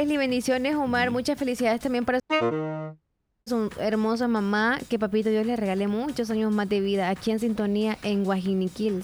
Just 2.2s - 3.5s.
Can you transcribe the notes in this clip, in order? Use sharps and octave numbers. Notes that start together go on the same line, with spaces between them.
D#4
A#2
D#3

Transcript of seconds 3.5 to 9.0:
su hermosa mamá. Que papito Dios le regale muchos años más de vida aquí en sintonía en Guajiniquil.